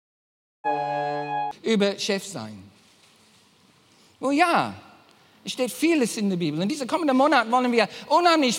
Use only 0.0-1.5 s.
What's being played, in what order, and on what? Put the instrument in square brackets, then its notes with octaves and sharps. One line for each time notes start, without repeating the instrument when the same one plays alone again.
[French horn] D3 [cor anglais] G#5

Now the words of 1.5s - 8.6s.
über Chef sein? Oh ja, es steht vieles in der Bibel. In diesem kommenden Monat wollen wir unheimlich